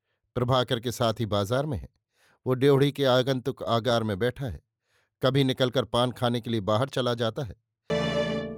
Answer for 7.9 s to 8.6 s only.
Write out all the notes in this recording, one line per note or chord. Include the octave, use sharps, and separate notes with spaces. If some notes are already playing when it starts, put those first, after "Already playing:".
Already playing: D#2 C#3 E3 A3 D5